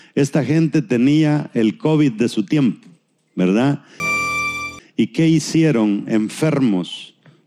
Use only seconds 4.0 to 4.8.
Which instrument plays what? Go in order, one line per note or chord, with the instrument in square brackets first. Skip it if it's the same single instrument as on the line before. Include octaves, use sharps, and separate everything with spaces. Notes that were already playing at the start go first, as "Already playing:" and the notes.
Already playing: [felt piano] E1 [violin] D6